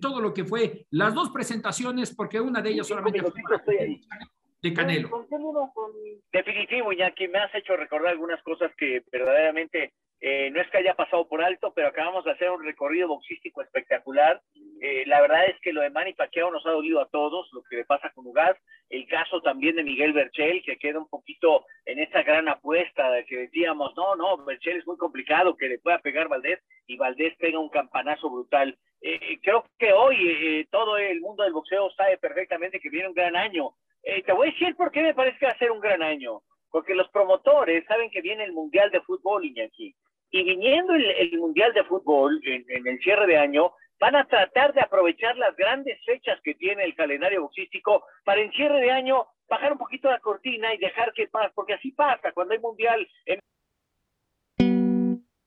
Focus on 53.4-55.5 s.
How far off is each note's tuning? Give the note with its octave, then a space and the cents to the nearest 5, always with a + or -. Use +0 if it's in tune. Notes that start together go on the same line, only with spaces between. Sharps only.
G3 -45 B3 -30